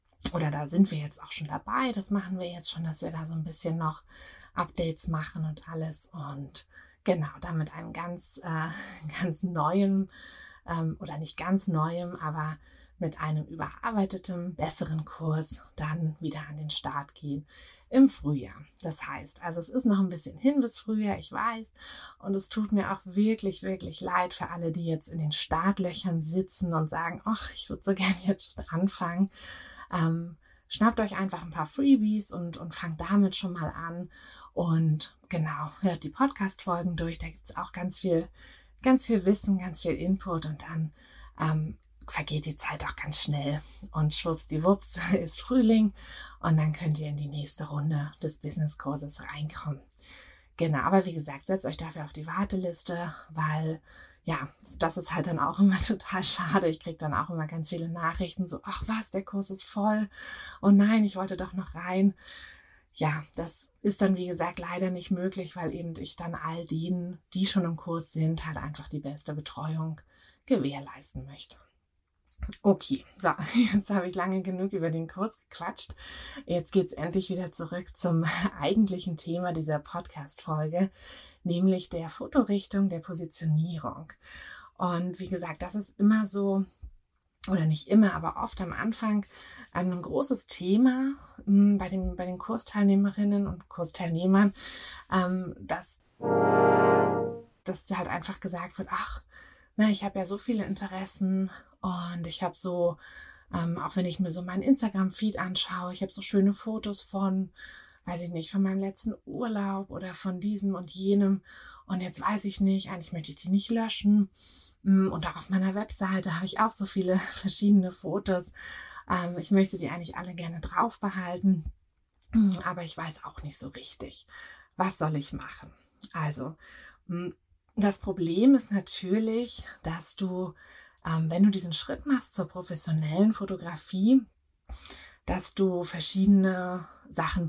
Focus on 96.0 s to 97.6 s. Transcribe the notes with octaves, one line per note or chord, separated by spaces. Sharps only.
G#2 C3 F3 A#3 D4 A#4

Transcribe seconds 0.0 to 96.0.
oder da sind wir jetzt auch schon dabei. Das machen wir jetzt schon, dass wir da so ein bisschen noch Updates machen und alles. Und genau, damit einem ganz, äh, ganz neuen ähm, oder nicht ganz neuem, aber mit einem überarbeiteten, besseren Kurs dann wieder an den Start gehen im Frühjahr. Das heißt, also es ist noch ein bisschen hin bis Frühjahr, ich weiß, und es tut mir auch wirklich, wirklich leid für alle, die jetzt in den Startlöchern sitzen und sagen, ach, ich würde so gerne jetzt anfangen. Ähm, schnappt euch einfach ein paar Freebies und, und fangt damit schon mal an. Und genau, hört die Podcast-Folgen durch. Da gibt's auch ganz viel ganz viel Wissen, ganz viel Input und dann ähm, vergeht die Zeit auch ganz schnell. Und schwuppsdiwupps ist Frühling und dann könnt ihr in die nächste Runde des Business-Kurses reinkommen. Genau, aber wie gesagt, setzt euch dafür auf die Warteliste, weil ja, das ist halt dann auch immer total schade. Ich krieg dann auch immer ganz viele Nachrichten so, ach was, der Kurs ist voll. Oh nein, ich wollte doch noch rein ja, das ist dann, wie gesagt, leider nicht möglich, weil eben ich dann all denen, die schon im Kurs sind, halt einfach die beste Betreuung gewährleisten möchte. Okay, so, jetzt habe ich lange genug über den Kurs gequatscht. Jetzt geht's endlich wieder zurück zum eigentlichen Thema dieser Podcast-Folge, nämlich der Fotorichtung, der Positionierung. Und wie gesagt, das ist immer so oder nicht immer, aber oft am Anfang ein großes Thema hm, bei den, bei den Kursteilnehmerinnen und Kursteilnehmern, ähm, dass,